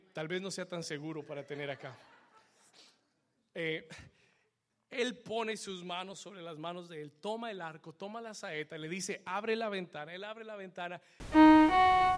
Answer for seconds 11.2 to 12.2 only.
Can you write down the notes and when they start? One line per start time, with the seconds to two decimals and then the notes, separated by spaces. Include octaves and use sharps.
11.33 D#4
11.70 F#4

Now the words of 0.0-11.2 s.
tal vez no sea tan seguro para tener acá. Eh, él pone sus manos sobre las manos de él, toma el arco, toma la saeta, le dice, abre la ventana, él abre la ventana